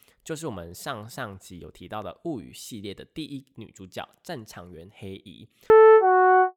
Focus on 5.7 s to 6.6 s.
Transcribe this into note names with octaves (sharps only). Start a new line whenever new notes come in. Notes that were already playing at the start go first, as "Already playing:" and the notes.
Already playing: A4
F#4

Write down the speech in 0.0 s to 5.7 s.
就是我们上上集有提到的物语系列的第一女主角战场员黑姨。